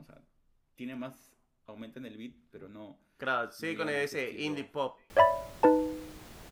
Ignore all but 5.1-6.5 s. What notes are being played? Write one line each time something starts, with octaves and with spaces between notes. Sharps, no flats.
C#5 D5 E5 B5 A6
D#4 B4 A5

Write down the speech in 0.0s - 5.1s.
O sea, tiene más, aumentan el beat, pero no, Claro, sí, con ese estilo. indie pop.